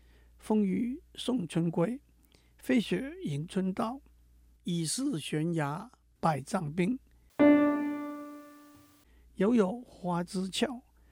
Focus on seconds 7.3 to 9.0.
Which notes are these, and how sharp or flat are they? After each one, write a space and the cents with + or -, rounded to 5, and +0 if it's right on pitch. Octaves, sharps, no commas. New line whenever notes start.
D4 -5